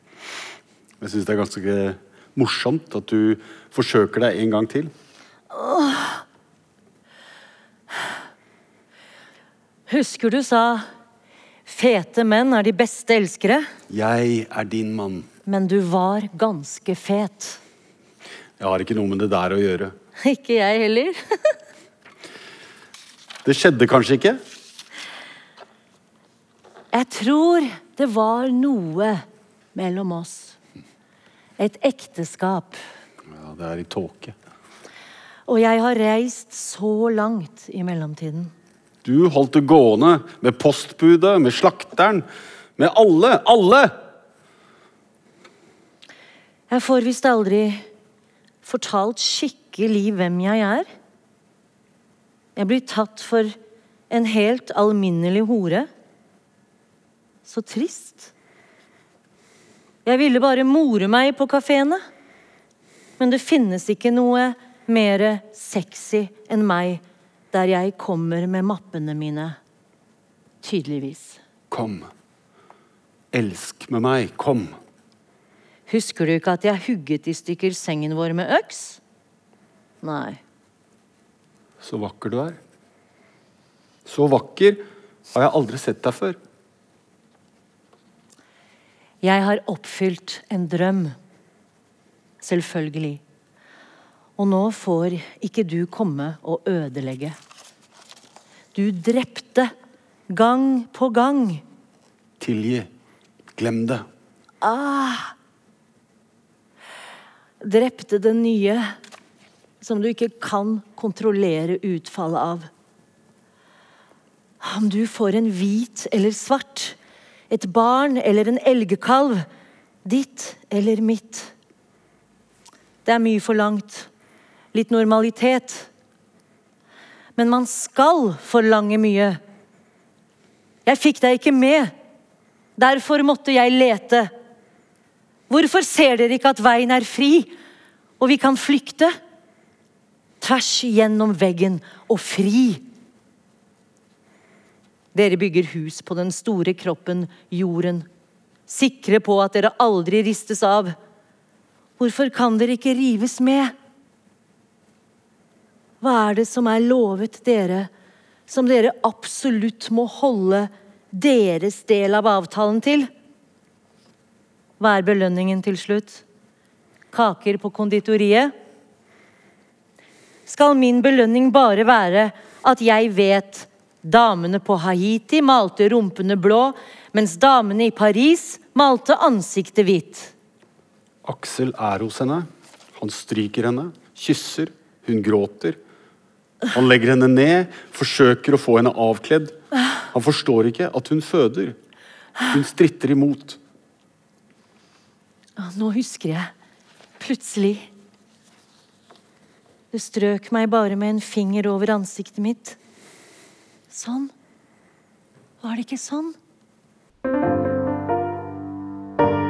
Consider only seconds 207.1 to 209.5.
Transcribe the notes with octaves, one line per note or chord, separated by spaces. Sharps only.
C4
D4
G2 D3 C4 F4
C4
D4
F4 A#4
G2 D3 A#4 D5